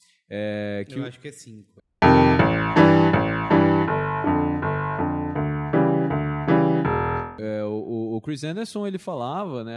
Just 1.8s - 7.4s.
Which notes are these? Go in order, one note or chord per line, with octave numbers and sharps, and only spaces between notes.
F2 C3 D#3
A1
G2 E3 G3
A1
G2 E3 G3
G1
F2 D3
G1
F2 D3
D2
C#3 E3 G3
D2
C#3 E3 G3
E1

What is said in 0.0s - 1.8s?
É, que Eu o- acho que é 5.